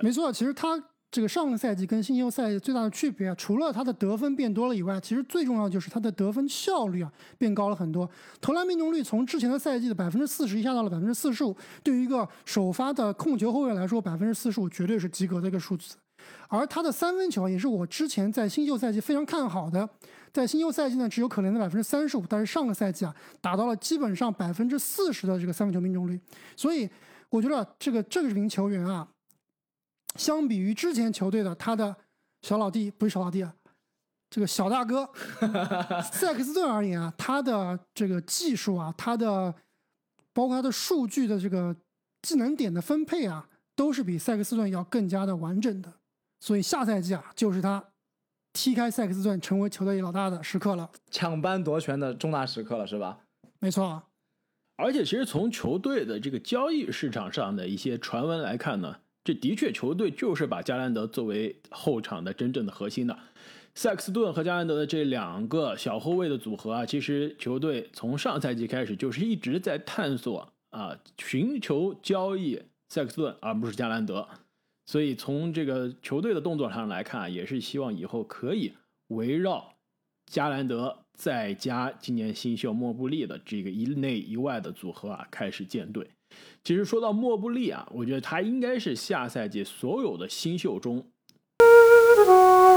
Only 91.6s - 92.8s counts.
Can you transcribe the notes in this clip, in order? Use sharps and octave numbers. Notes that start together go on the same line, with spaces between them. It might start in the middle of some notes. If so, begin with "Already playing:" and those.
Already playing: A#4
G#4
F#4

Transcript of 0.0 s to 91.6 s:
没错，其实他这个上个赛季跟新秀赛季最大的区别，除了他的得分变多了以外，其实最重要就是他的得分效率啊变高了很多。投篮命中率从之前的赛季的百分之四十下到了百分之四十五，对于一个首发的控球后卫来说，百分之四十五绝对是及格的一个数字。而他的三分球也是我之前在新秀赛季非常看好的，在新秀赛季呢只有可怜的百分之三十五，但是上个赛季啊达到了基本上百分之四十的这个三分球命中率，所以。我觉得这个这个名球员啊，相比于之前球队的他的小老弟不是小老弟啊，这个小大哥塞克斯顿而言啊，他的这个技术啊，他的包括他的数据的这个技能点的分配啊，都是比塞克斯顿要更加的完整的。所以下赛季啊，就是他踢开塞克斯顿成为球队老大的时刻了，抢班夺权的重大时刻了，是吧？没错。而且，其实从球队的这个交易市场上的一些传闻来看呢，这的确球队就是把加兰德作为后场的真正的核心的。塞克斯顿和加兰德的这两个小后卫的组合啊，其实球队从上赛季开始就是一直在探索啊，寻求交易塞克斯顿，而不是加兰德。所以从这个球队的动作上来看啊，也是希望以后可以围绕加兰德。再加今年新秀莫布利的这个一内一外的组合啊，开始建队。其实说到莫布利啊，我觉得他应该是下赛季所有的新秀中，